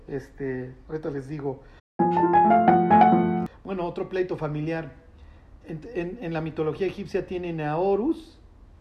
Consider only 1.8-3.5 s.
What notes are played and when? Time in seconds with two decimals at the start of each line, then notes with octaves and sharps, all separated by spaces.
1.99 F3 G#5
2.17 A5
2.23 F4
2.33 G#5
2.45 A3
2.50 F5
2.68 F3 F#5
2.90 A3 G#5
3.01 F#5
3.12 F3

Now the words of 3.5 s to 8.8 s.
bueno, otro pleito familiar. En, en- la mitología egipcia tienen a Horus,